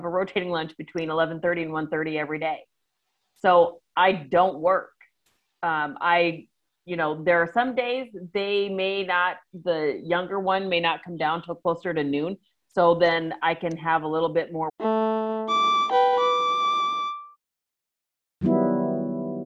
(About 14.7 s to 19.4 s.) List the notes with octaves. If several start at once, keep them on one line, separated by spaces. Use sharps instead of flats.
A3
D6
B4 G5
D6
D#3 F#3 G3 B3 E4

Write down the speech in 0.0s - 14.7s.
a rotating lunch between 11.30 and 1.30 every day. So i don't work. Um, i you know there are some days they may not the younger one may not come down till closer to noon. So then i can have a little bit more